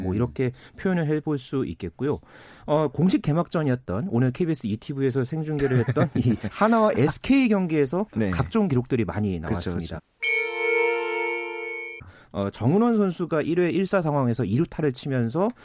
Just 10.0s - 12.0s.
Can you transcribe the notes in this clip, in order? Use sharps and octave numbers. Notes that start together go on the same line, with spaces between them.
F4 A4 A#4 C#7 D7 G7